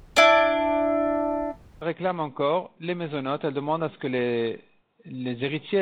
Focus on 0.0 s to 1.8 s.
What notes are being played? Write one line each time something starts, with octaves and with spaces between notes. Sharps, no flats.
D4 E4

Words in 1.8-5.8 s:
réclame encore les maisonnotes, elle demande à ce que les, héritiers